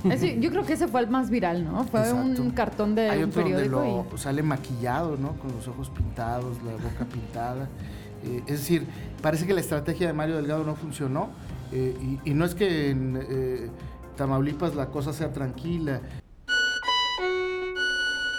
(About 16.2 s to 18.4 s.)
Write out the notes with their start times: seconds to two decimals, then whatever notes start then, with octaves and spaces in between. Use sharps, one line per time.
16.49 F#6
16.84 B5
17.20 F#4
17.77 F#6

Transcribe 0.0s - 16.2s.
yo creo que ese fue el más viral, ¿no? Fue un cartón de Hay un periódico. Sale maquillado, ¿no? Con los ojos pintados, la boca pintada. Eh, es decir, parece que la estrategia de Mario Delgado no funcionó. Eh, y, no es que en Tamaulipas la cosa sea tranquila